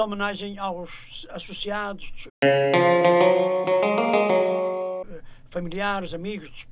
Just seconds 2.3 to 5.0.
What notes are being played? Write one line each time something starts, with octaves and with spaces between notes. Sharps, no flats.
C#3
F3
F3
F#3
F#3
G#3
A#3
G#3
F#3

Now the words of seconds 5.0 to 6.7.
eh, familiares, amigos,